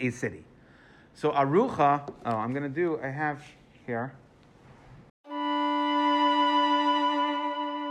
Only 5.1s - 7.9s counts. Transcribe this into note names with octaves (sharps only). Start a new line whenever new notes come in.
D4 B5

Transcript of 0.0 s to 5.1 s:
a city? So Arucha, oh, I'm going to do, I have here